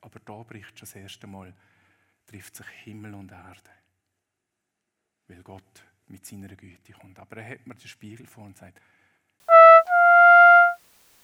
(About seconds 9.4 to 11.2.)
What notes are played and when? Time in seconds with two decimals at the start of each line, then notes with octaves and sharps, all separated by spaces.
9.51 E5
9.89 F5